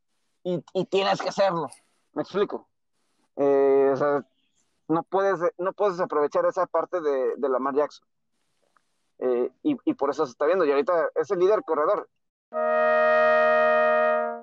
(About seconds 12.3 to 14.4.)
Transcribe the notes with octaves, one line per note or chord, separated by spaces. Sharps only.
A#3 D#5